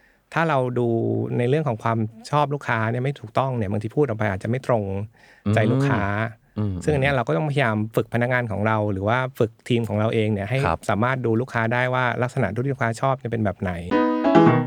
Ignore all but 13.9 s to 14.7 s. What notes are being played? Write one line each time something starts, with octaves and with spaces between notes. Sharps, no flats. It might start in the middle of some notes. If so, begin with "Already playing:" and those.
B3 D#4
C#4 E4
E3 G#3
B2 D#3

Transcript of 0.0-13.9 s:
ถ้าเราดูในเรื่องของความชอบลูกค้าเนี่ยไม่ถูกต้องเนี่ยบางทีพูดออกไปอาจจะไม่ตรงใจลูกค้าอืมซึ่งอันเนี้ยเราก็ต้องพยายามฝึกพนักงานของเรา หรือว่าฝึกทีมของเราเองเนี่ยให้ครับสามารถดูลูกค้าได้ว่าลักษณะที่ลูกค้าชอบเนี่ยเป็นแบบไหน